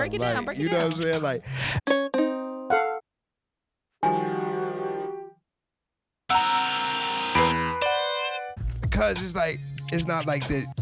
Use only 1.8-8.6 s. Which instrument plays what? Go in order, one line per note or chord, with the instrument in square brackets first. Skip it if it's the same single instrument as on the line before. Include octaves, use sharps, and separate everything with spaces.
[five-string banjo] C#4 C#5
C4 D#4
[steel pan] A4 F5 F#5
[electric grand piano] D#3 F3 G3 [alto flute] F#4 [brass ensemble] G4 [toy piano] G#5
[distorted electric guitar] C4 A#4 [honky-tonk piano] F#5 A#5 [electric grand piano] E6
[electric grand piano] E2 C7 [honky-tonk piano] B4 D7 [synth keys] B5
[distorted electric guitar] C5 [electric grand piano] D5 F#5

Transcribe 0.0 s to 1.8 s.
Break it down, break it You know what I'm saying? Like,